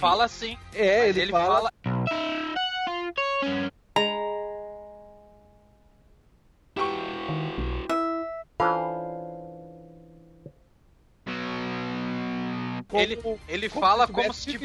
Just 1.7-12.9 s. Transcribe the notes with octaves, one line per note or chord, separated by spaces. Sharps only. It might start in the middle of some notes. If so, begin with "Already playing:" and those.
B1
D#4 E5
F#5
F4
C#5
G2 C#4
G#3 A#5
E4 F#4 G4 B4 C#6
D#3
B1
E4 E5
E3 C#4 D4 F4 A4 C5 F5 A5
B2 F#3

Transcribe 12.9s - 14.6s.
como- ele, ele como fala se como tivesse se vivido.